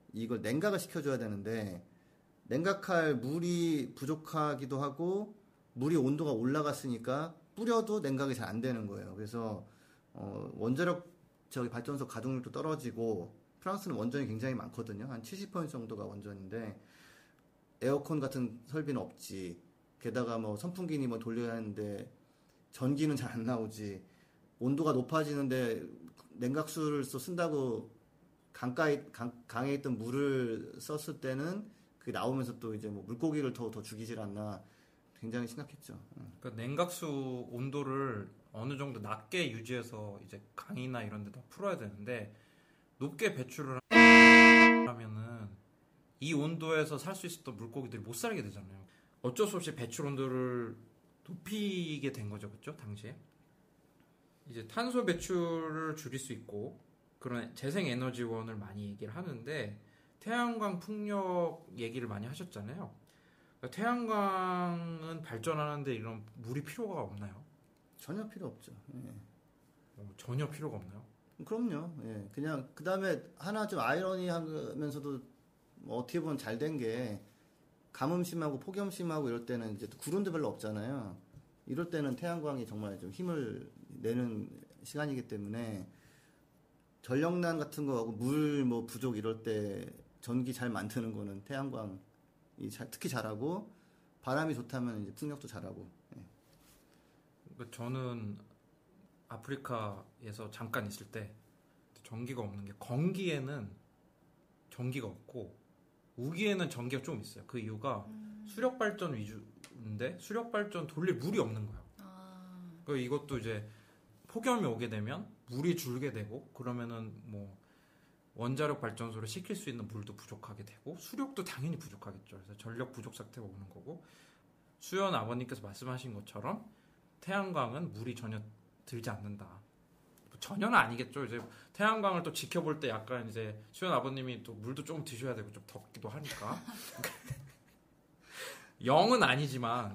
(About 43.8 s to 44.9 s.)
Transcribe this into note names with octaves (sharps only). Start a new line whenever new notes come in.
A#3 E4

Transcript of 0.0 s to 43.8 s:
이걸 냉각을 시켜줘야 되는데 냉각할 물이 부족하기도 하고 물이 온도가 올라갔으니까 뿌려도 냉각이 잘안 되는 거예요. 그래서 어, 원자력 저기 발전소 가동률도 떨어지고 프랑스는 원전이 굉장히 많거든요. 한70% 정도가 원전인데 에어컨 같은 설비는 없지. 게다가 뭐 선풍기니 뭐 돌려야 하는데 전기는 잘안 나오지. 온도가 높아지는데 냉각수를 또 쓴다고 강가에 강, 강에 있던 물을 썼을 때는 그게 나오면서 또 이제 뭐 물고기를 더더 죽이질 않나 굉장히 심각했죠. 응. 그러니까 냉각수 온도를 어느 정도 낮게 유지해서 이제 강이나 이런 데다 풀어야 되는데 높게 배출을